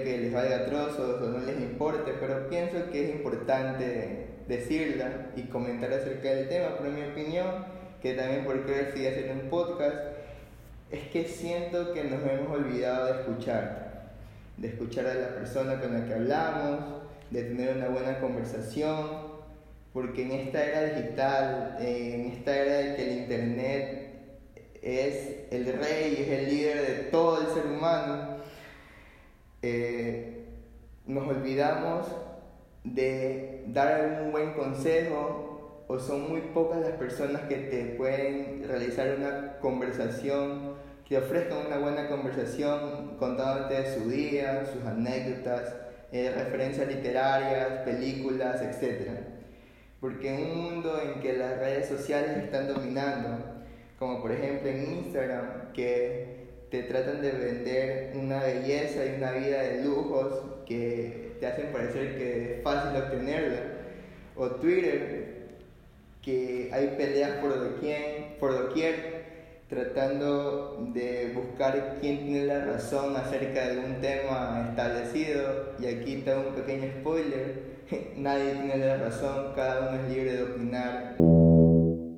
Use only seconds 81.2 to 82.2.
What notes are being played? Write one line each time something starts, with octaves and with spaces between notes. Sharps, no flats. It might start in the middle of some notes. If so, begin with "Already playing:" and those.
Already playing: E2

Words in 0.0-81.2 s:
que les valga trozos o no les importe, pero pienso que es importante decirla y comentar acerca del tema, pero mi opinión, que también por qué decidí hacer un podcast, es que siento que nos hemos olvidado de escuchar, de escuchar a la persona con la que hablamos, de tener una buena conversación, porque en esta era digital, en esta era de que el internet es el rey, es el líder de todo el ser humano, eh, nos olvidamos de dar un buen consejo o son muy pocas las personas que te pueden realizar una conversación, que ofrezcan una buena conversación contándote su día, sus anécdotas, eh, referencias literarias, películas, etc. Porque en un mundo en que las redes sociales están dominando, como por ejemplo en Instagram, que te tratan de vender una belleza y una vida de lujos que te hacen parecer que es fácil obtenerla, o Twitter, que hay peleas por doquier, por doquier tratando de buscar quién tiene la razón acerca de algún tema establecido, y aquí está un pequeño spoiler, nadie tiene la razón, cada uno es libre de opinar